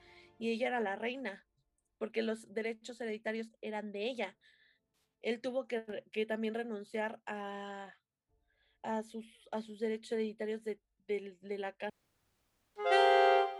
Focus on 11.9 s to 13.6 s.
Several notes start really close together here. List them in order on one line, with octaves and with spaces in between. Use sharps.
G#4 C5 F5 G4 A#4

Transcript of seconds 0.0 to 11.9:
y ella era la reina porque los derechos hereditarios eran de ella él tuvo que, también renunciar a, a, sus, a sus derechos hereditarios de, la,